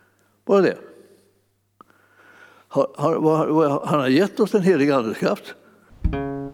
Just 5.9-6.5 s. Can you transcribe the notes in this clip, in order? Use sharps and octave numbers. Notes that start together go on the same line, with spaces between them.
D#3
C#3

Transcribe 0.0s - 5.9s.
Bara det. Han har, har gett oss den heliga Andes kraft.